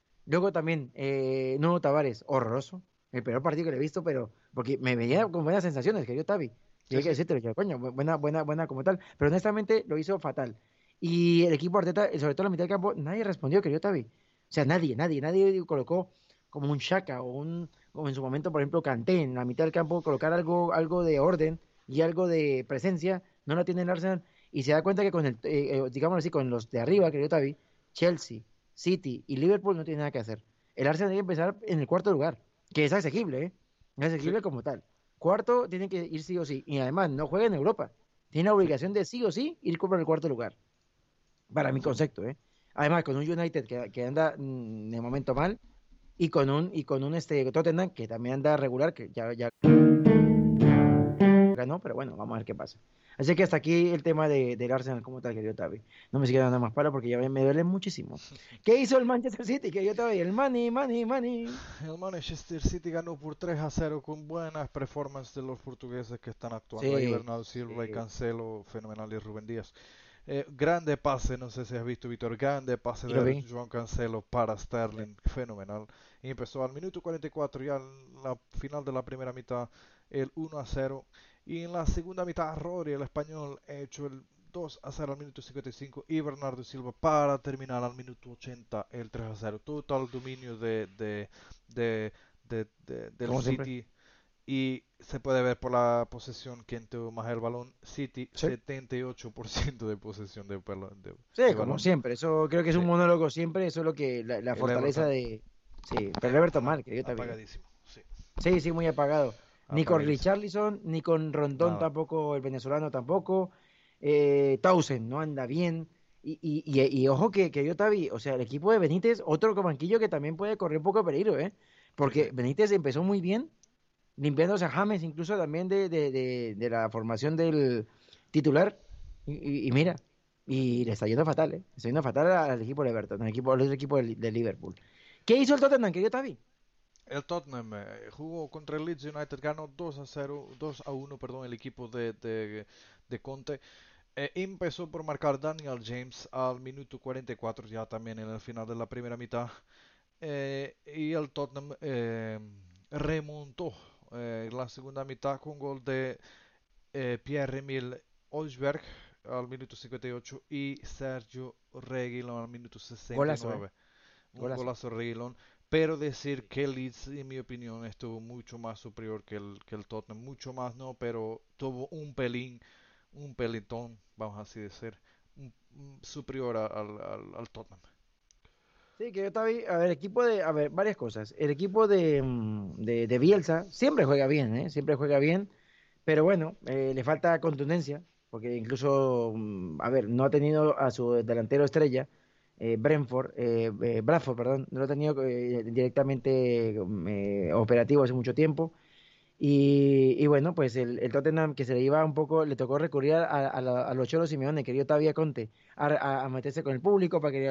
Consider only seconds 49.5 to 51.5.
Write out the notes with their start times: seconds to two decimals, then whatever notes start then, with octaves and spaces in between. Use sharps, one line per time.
49.64 D3 D#3 G#3 A#3
50.05 D#1 D#3 G#3 A3
50.60 G1 D2 A2 D3
51.20 G3